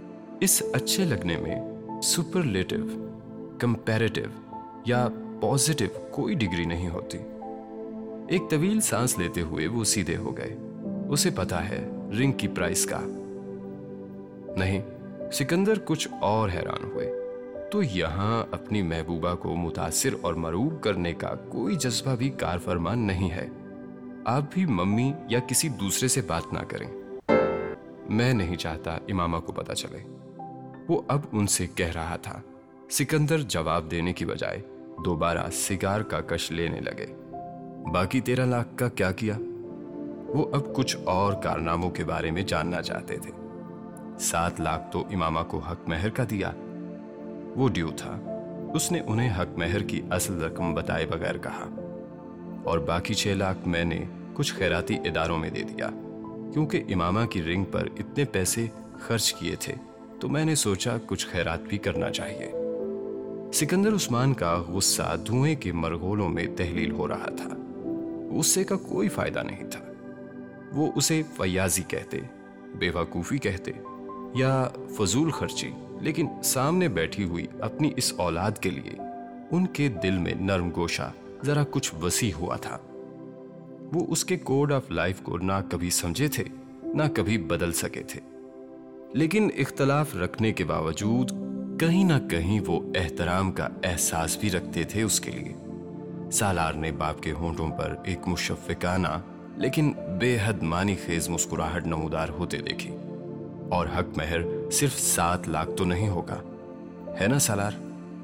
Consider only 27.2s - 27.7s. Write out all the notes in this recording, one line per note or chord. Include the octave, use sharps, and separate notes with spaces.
E2 C3 F3 A3 D4 A4 C5